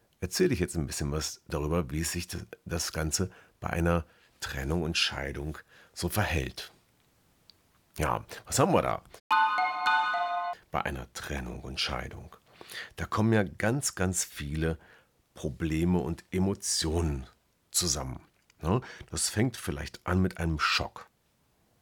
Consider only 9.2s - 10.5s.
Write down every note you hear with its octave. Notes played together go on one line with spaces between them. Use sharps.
A5 C6 D#6 F#6
F#5
A5 C6 D#6 F#6
F5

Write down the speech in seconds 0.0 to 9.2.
erzähle ich jetzt ein bisschen was darüber, wie sich das Ganze bei einer Trennung und Scheidung so verhält. Ja, was haben wir da